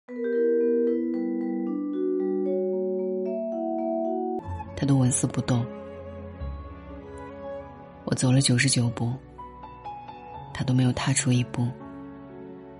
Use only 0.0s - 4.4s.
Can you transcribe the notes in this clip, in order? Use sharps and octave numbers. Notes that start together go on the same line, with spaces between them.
B3 B4
A#4
G4
E4 A#4
B3
E4 B4
G3 B4
G3 B4
D4
F#4
G3
F#4 C#5
A#3
A#3
A#3 E5
E4 F#5
A#3 E5
F#4 F#5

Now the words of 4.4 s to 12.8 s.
他都纹丝不动。我走了九十九步，他都没有踏出一步。